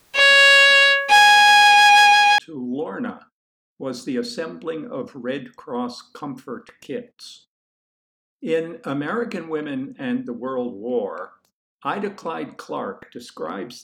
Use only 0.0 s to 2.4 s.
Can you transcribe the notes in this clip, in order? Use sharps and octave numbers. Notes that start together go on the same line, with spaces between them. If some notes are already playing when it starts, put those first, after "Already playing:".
C#5
G#5